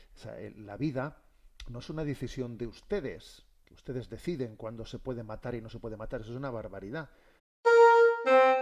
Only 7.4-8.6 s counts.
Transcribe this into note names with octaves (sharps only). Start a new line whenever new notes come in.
A#4
C4